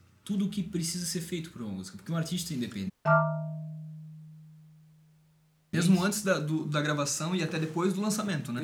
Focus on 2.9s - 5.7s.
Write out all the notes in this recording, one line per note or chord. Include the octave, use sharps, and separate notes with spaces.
D#3 E5 A5 A#5 D6 F6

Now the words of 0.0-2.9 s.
tudo o que precisa ser feito por uma música, porque um artista independente...